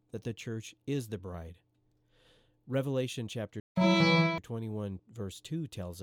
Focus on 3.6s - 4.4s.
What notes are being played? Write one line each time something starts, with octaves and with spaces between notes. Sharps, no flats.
F#3 E4
E3